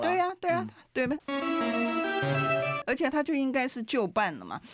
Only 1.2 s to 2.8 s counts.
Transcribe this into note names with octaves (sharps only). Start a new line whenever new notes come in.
C#4
E4
A#3
E5
E4
G4
C#3
E5
D5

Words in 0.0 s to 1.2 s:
对呀，对呀，对吧？